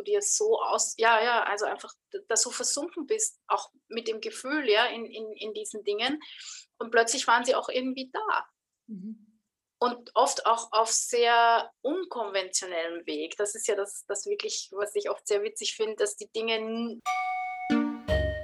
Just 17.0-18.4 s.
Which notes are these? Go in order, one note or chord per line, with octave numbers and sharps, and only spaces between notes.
F#5 D6
A#3 D4
C#2 F#2 D#5